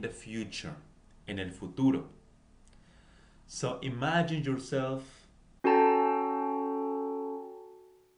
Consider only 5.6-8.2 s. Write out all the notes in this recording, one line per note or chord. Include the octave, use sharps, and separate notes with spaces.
C#4 F#4 A4 G5 A5 A#5